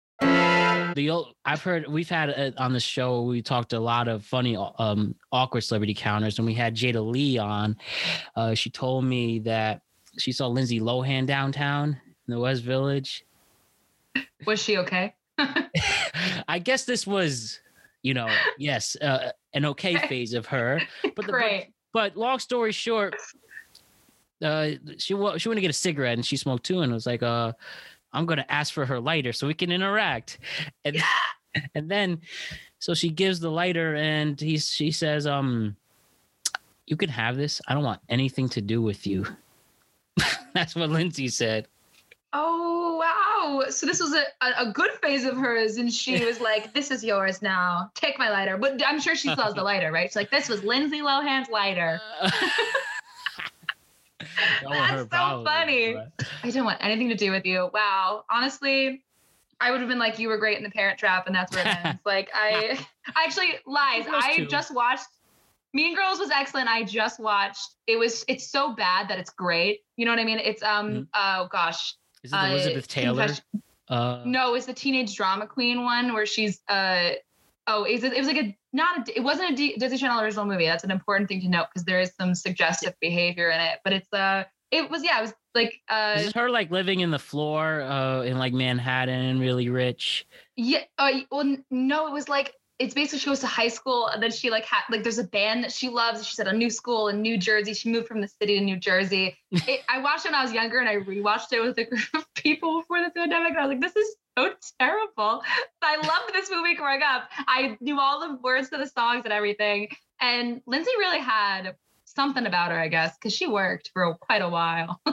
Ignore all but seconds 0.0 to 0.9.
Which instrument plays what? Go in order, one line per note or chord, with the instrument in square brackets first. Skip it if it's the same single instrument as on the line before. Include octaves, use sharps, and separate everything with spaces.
[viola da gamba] F3 [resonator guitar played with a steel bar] C#4 [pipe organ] A4 B4 F5 [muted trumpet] E5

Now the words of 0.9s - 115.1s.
The old- I've heard we've had uh, on the show we talked a lot of funny um awkward celebrity counters, and we had Jada Lee on. Uh, she told me that she saw Lindsay Lohan downtown in the West Village. Was she okay? I guess this was, you know, yes, uh, an okay phase of her. But the, but, Great. but long story short, uh, she she went to get a cigarette and she smoked too, and was like, uh, I'm gonna ask for her lighter so we can interact, and and then so she gives the lighter and he she says, um, you can have this. I don't want anything to do with you. That's what Lindsay said. Oh wow! So this was a, a, good phase of hers, and she was like, "This is yours now. Take my lighter." But I'm sure she has the lighter, right? She's like, "This was Lindsay Lohan's lighter." That was her so funny. but- I didn't want anything to do with you. Wow. Honestly, I would have been like, "You were great in the Parent Trap," and that's where it ends. like I, I actually lies. I too. just watched. Mean Girls was excellent. I just watched. It was. It's so bad that it's great. You know what I mean? It's um. Mhm. Oh gosh. Is it Uh, Elizabeth Taylor? Uh, No, it's the teenage drama queen one where she's uh oh, is it, it was like a not a it wasn't a D- Disney Channel original movie. That's an important thing to note because there is some suggestive behavior in it. But it's uh it was yeah, it was like uh is her like living in the floor uh, in like Manhattan, really rich? yeah uh, well no, it was like it's basically she goes to high school and then she like had like there's a band that she loves. She's at a new school in New Jersey. She moved from the city to New Jersey. It, I watched it when I was younger and I rewatched it with a group of people before the pandemic. And I was like, this is so terrible. I loved this movie growing up. I knew all the words to the songs and everything. And Lindsay really had something about her, I guess, because she worked for quite a while.